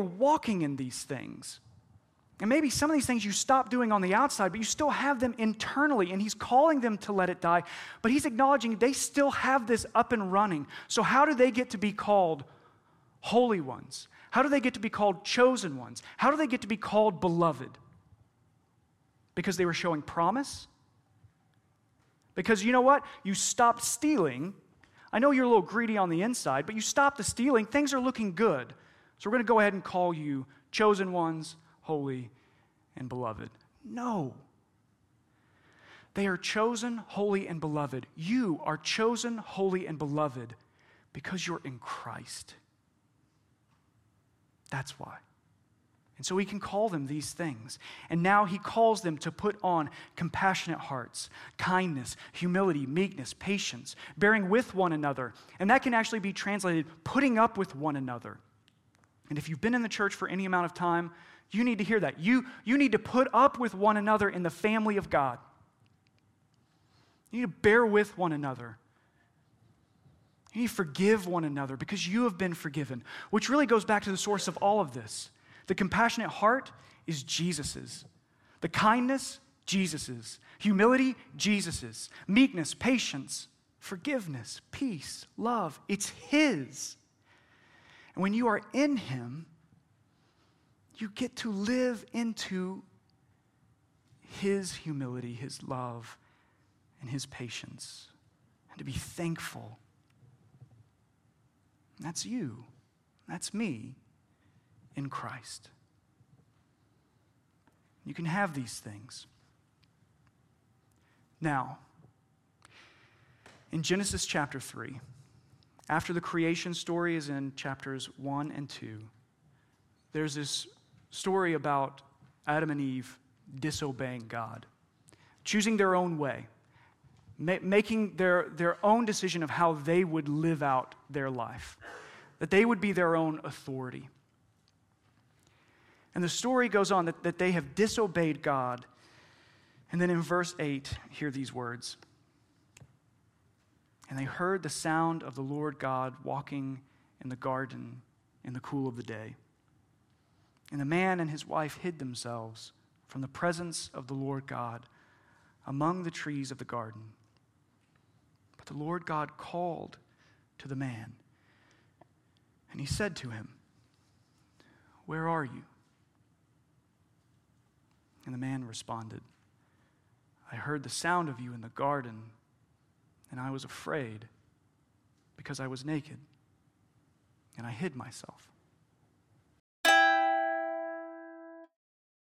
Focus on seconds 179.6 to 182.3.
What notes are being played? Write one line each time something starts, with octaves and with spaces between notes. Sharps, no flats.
E4 G5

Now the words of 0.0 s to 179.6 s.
walking in these things. And maybe some of these things you stop doing on the outside, but you still have them internally, and he's calling them to let it die. But he's acknowledging they still have this up and running. So, how do they get to be called holy ones? How do they get to be called chosen ones? How do they get to be called beloved? Because they were showing promise? Because you know what? You stopped stealing. I know you're a little greedy on the inside, but you stopped the stealing. Things are looking good. So, we're going to go ahead and call you chosen ones holy, and beloved. No. They are chosen, holy, and beloved. You are chosen, holy, and beloved because you're in Christ. That's why. And so he can call them these things. And now he calls them to put on compassionate hearts, kindness, humility, meekness, patience, bearing with one another. And that can actually be translated putting up with one another. And if you've been in the church for any amount of time, you need to hear that. You, you need to put up with one another in the family of God. You need to bear with one another. You need to forgive one another because you have been forgiven, which really goes back to the source of all of this. The compassionate heart is Jesus's. The kindness, Jesus's. Humility, Jesus's. Meekness, patience, forgiveness, peace, love, it's His. And when you are in Him, you get to live into His humility, His love, and His patience, and to be thankful. That's you. That's me in Christ. You can have these things. Now, in Genesis chapter 3, after the creation story is in chapters 1 and 2, there's this story about Adam and Eve disobeying God, choosing their own way, ma- making their, their own decision of how they would live out their life, that they would be their own authority. And the story goes on that, that they have disobeyed God. And then in verse 8, hear these words. And they heard the sound of the Lord God walking in the garden in the cool of the day. And the man and his wife hid themselves from the presence of the Lord God among the trees of the garden. The Lord God called to the man, and he said to him, Where are you? And the man responded, I heard the sound of you in the garden, and I was afraid because I was naked, and I hid myself.